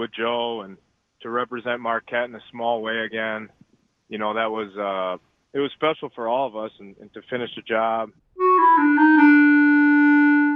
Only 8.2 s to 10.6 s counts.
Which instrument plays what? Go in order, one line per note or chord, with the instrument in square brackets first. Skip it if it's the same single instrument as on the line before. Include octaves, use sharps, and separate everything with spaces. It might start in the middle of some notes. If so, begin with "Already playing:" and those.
[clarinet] F#4
E4
D4
D#4
D4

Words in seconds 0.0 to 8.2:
with Joe and to represent Marquette in a small way again. You know that was uh, it was special for all of us and, and to finish the job.